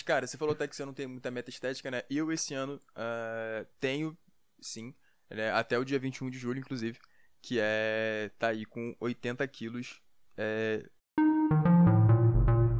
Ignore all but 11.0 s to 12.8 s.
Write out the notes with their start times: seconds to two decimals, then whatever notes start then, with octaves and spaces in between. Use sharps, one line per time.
11.18 D#4
11.51 D#3
11.65 F3
11.87 A2
12.09 A#2
12.34 F#1
12.48 A#2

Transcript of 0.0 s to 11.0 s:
cara, você falou até que você não tem muita meta estética, né? Eu, esse ano, uh, tenho, sim, né, até o dia 21 de julho, inclusive, que é, tá aí com 80 quilos, é,